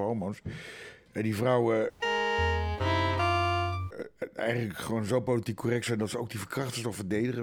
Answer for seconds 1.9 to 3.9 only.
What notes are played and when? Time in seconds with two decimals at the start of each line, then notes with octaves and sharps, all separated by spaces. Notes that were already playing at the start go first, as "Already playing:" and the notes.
2.02 G#3 A#4
2.38 E2
2.80 F#2 C3 D#4 E4
3.19 F4 D6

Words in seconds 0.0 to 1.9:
homo's. En die vrouwen